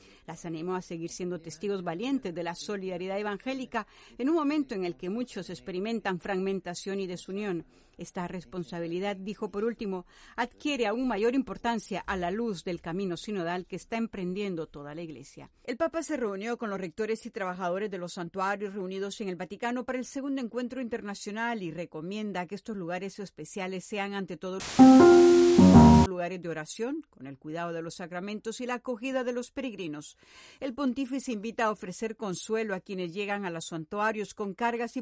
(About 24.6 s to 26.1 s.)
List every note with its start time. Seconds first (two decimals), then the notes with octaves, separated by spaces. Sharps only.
24.79 C4
25.00 F4
25.58 F#2
25.74 D#2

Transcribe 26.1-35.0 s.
lugares de oración, con el cuidado de los sacramentos y la acogida de los peregrinos. El pontífice invita a ofrecer consuelo a quienes llegan a los santuarios con cargas y